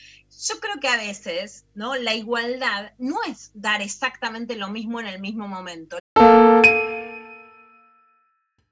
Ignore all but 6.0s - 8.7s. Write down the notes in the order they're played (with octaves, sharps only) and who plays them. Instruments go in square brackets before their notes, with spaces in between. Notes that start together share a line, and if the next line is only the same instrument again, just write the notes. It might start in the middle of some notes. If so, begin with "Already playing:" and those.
[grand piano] A#3 A4
D#7